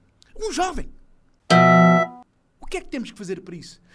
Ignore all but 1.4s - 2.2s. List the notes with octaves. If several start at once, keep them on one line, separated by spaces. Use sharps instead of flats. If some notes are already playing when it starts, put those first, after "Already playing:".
B2 F3 E5